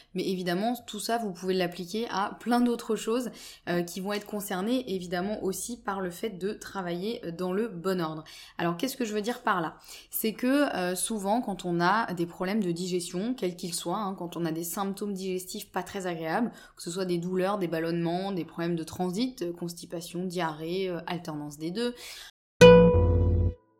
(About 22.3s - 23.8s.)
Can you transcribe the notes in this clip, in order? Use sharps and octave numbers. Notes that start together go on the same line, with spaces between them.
A1 F3 B4
G#1 F2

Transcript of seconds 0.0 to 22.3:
Mais évidemment, tout ça, vous pouvez l'appliquer à plein d'autres choses euh, qui vont être concernées évidemment aussi par le fait de travailler dans le bon ordre. Alors qu'est-ce que je veux dire par là? C'est que euh, souvent, quand on a des problèmes de digestion, quels qu'ils soient, hein, quand on a des symptômes digestifs pas très agréables, que ce soit des douleurs, des ballonnements, des problèmes de transit, constipation, diarrhée, alternance des deux,